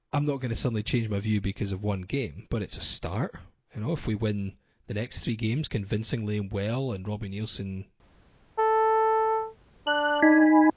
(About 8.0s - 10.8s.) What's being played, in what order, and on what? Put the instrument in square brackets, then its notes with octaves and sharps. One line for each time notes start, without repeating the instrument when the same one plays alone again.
[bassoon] A4
[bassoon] D4 [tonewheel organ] F#6
[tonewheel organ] D#4 G#5 B5